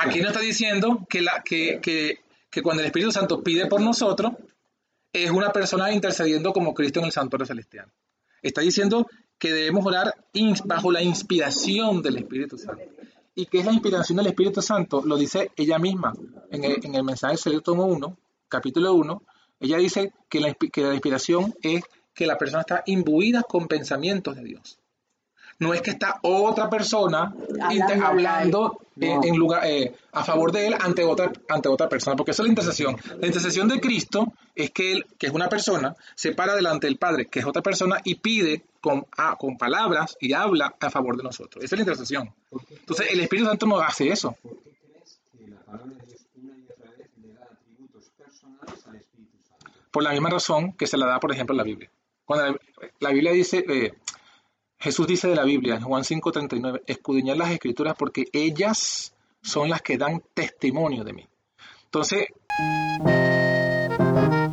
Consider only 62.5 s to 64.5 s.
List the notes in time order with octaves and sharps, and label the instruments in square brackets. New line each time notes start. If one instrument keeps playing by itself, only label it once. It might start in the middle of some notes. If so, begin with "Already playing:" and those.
Already playing: [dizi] G#5
[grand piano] D#3
D#3
[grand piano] C3 F3 [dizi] D#5
[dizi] A#4
[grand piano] C3 F3 [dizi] C5
[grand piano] C3 [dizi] G#4
[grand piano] D#3
[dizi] A#4